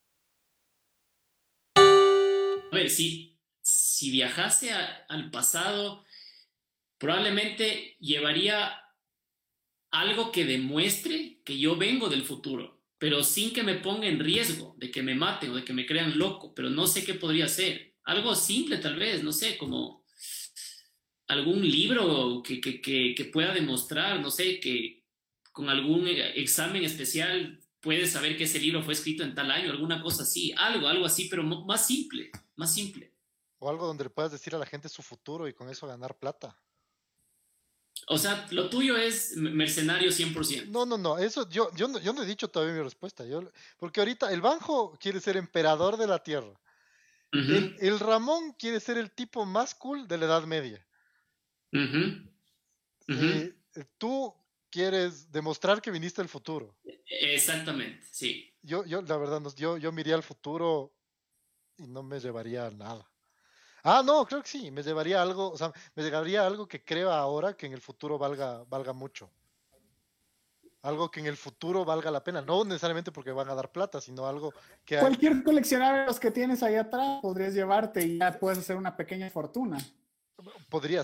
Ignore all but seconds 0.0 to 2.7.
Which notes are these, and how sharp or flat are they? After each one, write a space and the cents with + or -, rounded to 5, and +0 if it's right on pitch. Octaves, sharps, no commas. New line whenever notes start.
G4 +0 D5 +0 F#5 +0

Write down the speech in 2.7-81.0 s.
ver, si, si viajase a- al pasado, probablemente llevaría algo que demuestre que yo vengo del futuro, pero sin que me ponga en riesgo de que me maten o de que me crean loco, pero no sé qué podría ser. Algo simple tal vez, no sé, como algún libro que, que, que, pueda demostrar, no sé, que con algún examen especial puedes saber que ese libro fue escrito en tal año, alguna cosa así, algo, algo así, pero más simple, más simple. O algo donde le puedas decir a la gente su futuro y con eso ganar plata. O sea, lo tuyo es mercenario 100%. No, no, no, eso yo, yo, no, yo no he dicho todavía mi respuesta. Yo, porque ahorita el Banjo quiere ser emperador de la Tierra. El, el Ramón quiere ser el tipo más cool de la Edad Media. Eh, tú quieres demostrar que viniste del futuro. Exactamente, sí. Yo, yo, la verdad, yo, yo me iría al futuro y no me llevaría nada. Ah, no, creo que sí, me llevaría algo, o sea, me llevaría algo que creo ahora que en el futuro valga, valga mucho. Algo que en el futuro valga la pena, no necesariamente porque van a dar plata, sino algo que hay- Cualquier coleccionable de los que tienes ahí atrás podrías llevarte y ya puedes hacer una pequeña fortuna. podría